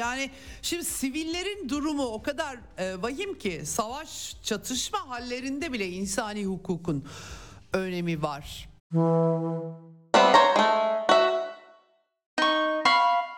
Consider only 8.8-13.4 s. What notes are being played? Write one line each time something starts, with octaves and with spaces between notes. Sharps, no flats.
E3
G3 B3 C4 E5
C5 C#5 A#5
G#3 A3
F#4 E5
D#4 C#6
F5 B5 C#6